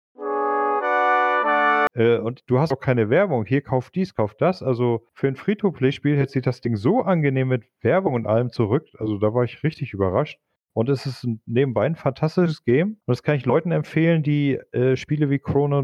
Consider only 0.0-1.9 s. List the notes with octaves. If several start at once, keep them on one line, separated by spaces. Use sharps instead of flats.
B3 D4 G#4 C#5
D4 F#4 B4 D5 F#5
A3 D4 A4 D5 F#5